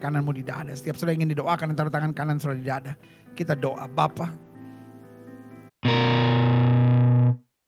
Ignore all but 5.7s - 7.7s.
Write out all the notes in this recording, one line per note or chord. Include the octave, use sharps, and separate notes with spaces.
B2 A#4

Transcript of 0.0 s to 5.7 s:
kananmu di dada. Setiap saudara ingin didoakan taruh tangan kanan saudara di dada. Kita doa Bapa.